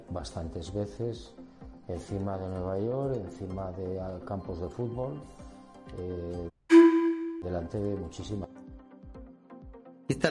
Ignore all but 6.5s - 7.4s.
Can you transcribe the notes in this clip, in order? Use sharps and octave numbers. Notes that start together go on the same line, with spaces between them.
E4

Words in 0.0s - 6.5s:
bastantes veces encima de Nueva York, encima de campos de fútbol, eh,